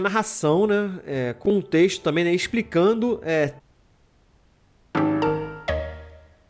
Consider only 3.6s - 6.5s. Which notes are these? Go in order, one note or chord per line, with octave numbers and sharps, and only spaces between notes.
G#1 C#4 G4
G#1 A#4 A5
D#2 C#5 D#5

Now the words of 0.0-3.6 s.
narração, né? É, com um texto também, né? Explicando, é,